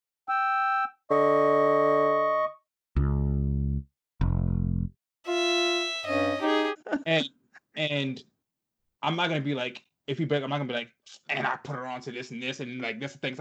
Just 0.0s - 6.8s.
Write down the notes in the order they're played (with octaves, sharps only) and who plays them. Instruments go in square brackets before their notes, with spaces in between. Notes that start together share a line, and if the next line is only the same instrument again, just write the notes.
[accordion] G5 E6
[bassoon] D3 [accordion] D#5 C#6
[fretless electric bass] C#2
F1
[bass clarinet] F4 [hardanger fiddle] E5
[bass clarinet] G2 [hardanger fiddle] C#4 D#5
[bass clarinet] D#4 [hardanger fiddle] G4 G#4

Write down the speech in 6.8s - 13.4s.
And, and I'm not gonna be like, if you break, I'm not gonna be like, and I put her on to this and this and like this the things